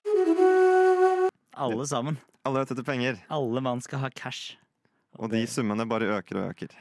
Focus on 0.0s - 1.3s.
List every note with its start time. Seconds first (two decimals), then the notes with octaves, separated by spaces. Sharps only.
0.06 G#4
0.15 F#4
0.25 E4
0.35 F#4